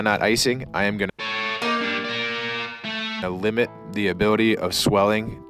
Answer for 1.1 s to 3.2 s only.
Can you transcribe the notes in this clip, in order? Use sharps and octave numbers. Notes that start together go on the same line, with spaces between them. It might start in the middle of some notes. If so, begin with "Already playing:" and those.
A4 C#5
A#3 D#4
G3 D4
A#4 D5
A3